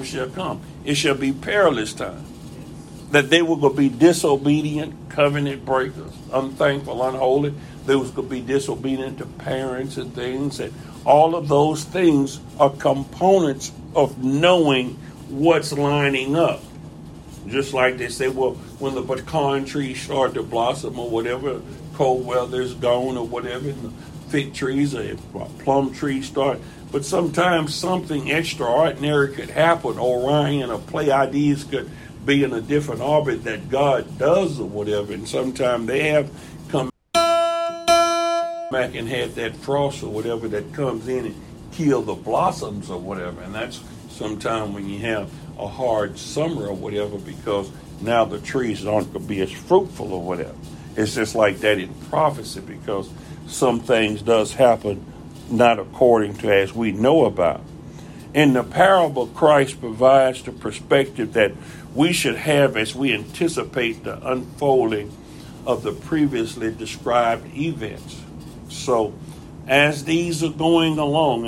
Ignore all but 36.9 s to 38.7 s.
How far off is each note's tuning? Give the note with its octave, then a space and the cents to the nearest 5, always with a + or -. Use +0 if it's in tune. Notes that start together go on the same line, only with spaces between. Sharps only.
E4 +35
E4 +45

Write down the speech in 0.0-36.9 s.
shall come. It shall be perilous time. That they were going to be disobedient, covenant breakers, unthankful, unholy. They was going to be disobedient to parents and things, and all of those things are components of knowing what's lining up. Just like they say, well, when the pecan trees start to blossom or whatever, cold weather's gone or whatever, and the fig trees or plum trees start. But sometimes something extraordinary could happen. Orion or Pleiades could be in a different orbit that God does or whatever. And sometimes they have come